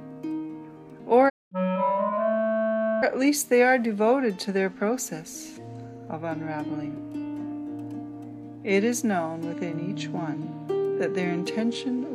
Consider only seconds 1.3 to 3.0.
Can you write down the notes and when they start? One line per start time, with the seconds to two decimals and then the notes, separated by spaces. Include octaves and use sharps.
1.54 F#3
1.77 G3
1.98 G#3
2.11 G#3
2.18 A3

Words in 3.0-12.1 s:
at least they are devoted to their process of unraveling. It is known within each one that their intention